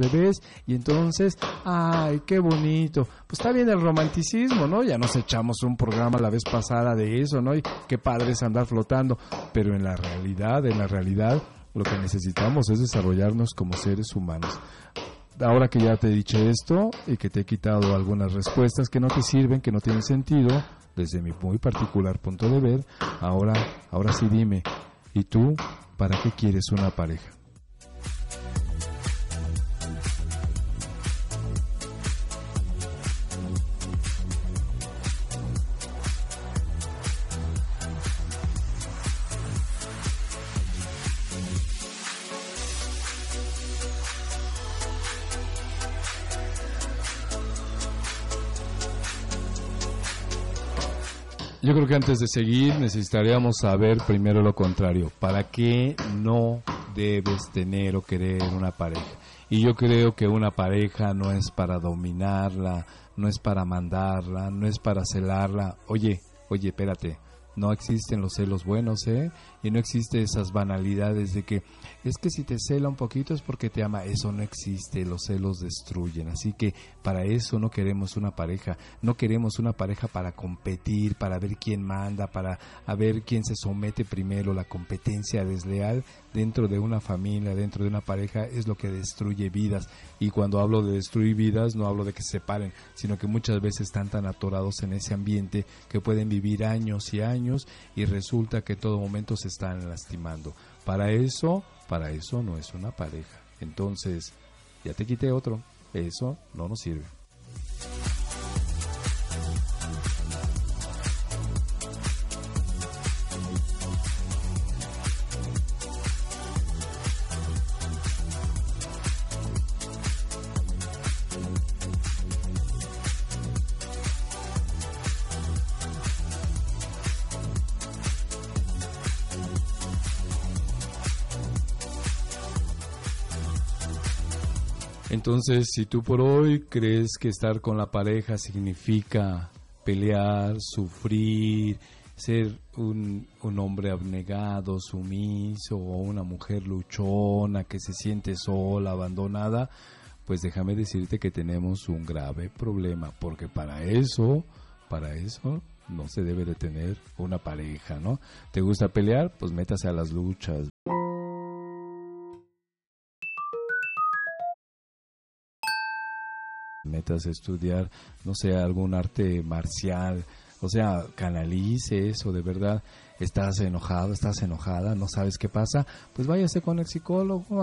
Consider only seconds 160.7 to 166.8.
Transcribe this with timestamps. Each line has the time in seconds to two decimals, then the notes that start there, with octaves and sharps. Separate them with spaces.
160.86 F3 F4 A#5 B5
163.22 E7
163.38 D6
163.53 A#4
163.69 F#6
163.83 E7
163.97 D#6
164.13 G#6
164.27 E5
164.40 F5
165.63 A5 G6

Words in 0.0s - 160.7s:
bebés, y entonces, ay, qué bonito. Pues está bien el romanticismo, ¿no? Ya nos echamos un programa la vez pasada de eso, ¿no? Y qué padre es andar flotando, pero en la realidad, en la realidad, lo que necesitamos es desarrollarnos como seres humanos ahora que ya te he dicho esto y que te he quitado algunas respuestas que no te sirven, que no tienen sentido, desde mi muy particular punto de ver, ahora, ahora sí dime, ¿y tú para qué quieres una pareja? Yo creo que antes de seguir necesitaríamos saber primero lo contrario. ¿Para qué no debes tener o querer una pareja? Y yo creo que una pareja no es para dominarla, no es para mandarla, no es para celarla. Oye, oye, espérate no existen los celos buenos, ¿eh? Y no existe esas banalidades de que es que si te cela un poquito es porque te ama. Eso no existe, los celos destruyen. Así que para eso no queremos una pareja. No queremos una pareja para competir, para ver quién manda, para ver quién se somete primero. La competencia desleal dentro de una familia, dentro de una pareja, es lo que destruye vidas. Y cuando hablo de destruir vidas, no hablo de que se separen, sino que muchas veces están tan atorados en ese ambiente que pueden vivir años y años y resulta que todo momento se están lastimando. Para eso, para eso no es una pareja. Entonces, ya te quité otro. Eso no nos sirve. Entonces, si tú por hoy crees que estar con la pareja significa pelear, sufrir, ser un, hombre abnegado, sumiso o una mujer luchona que se siente sola, abandonada, pues déjame decirte que tenemos un grave problema, porque para eso, para eso no se debe de tener una pareja, ¿no? ¿Te gusta pelear? Pues métase a las luchas,